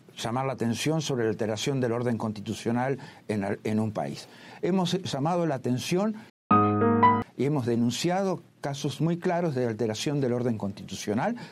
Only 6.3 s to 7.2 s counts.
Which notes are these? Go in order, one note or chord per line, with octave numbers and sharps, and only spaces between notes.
G#2 D#6
A#3
B5